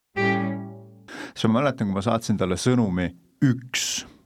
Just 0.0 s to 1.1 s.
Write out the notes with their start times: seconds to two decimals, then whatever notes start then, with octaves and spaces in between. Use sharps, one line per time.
0.16 A2 G3 C#4 G4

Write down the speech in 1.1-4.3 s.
siis ma mäletan, kui ma saatsin talle sõnumi üks